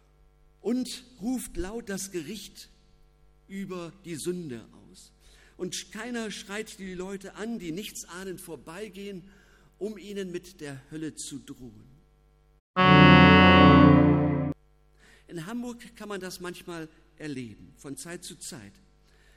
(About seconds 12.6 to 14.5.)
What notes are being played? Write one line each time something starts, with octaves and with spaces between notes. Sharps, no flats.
F2 D3 F#3